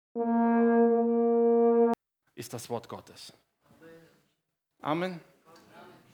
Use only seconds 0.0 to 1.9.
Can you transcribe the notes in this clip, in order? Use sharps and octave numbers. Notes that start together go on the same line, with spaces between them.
A#3
A#3